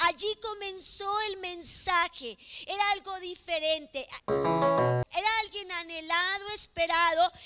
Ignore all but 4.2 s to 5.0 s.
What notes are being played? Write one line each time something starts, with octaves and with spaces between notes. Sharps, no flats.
C#2
E3
C#4
B2